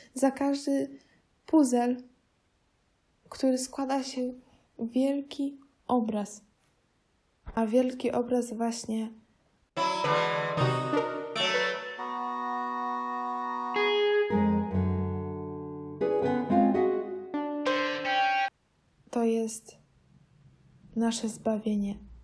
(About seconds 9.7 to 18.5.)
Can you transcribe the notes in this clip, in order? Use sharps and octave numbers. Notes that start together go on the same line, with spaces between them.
F#3 E4
D3 E3 G#3 B4
C3 D#3 D#4 F#4
D4 A#4
F#3 A3 D7
B4
B3 F#4 A#5
G#4
F2 G#3 A#4
F#2 D3
C#4 E4 G#4 B4 D5
D3 B3 C#4 D4 B4 G5
G#3 C4 C#4 F4 F5
F#4 G#4 D#5 E5 F#5
D4
D3 C5
C#4 G5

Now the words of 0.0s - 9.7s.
za każdy puzzle, który składa się wielki obraz. A wielki obraz właśnie